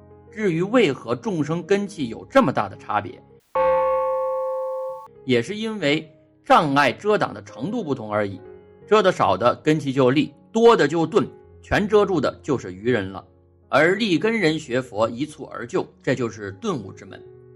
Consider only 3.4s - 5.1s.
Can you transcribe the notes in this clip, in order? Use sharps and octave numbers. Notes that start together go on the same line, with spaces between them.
C5 A5 C#6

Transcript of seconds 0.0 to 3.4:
至于为何众生根气有这么大的差别，